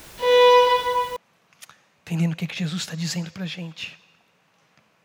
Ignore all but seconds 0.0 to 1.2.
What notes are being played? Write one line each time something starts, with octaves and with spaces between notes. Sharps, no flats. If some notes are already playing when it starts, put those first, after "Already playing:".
B4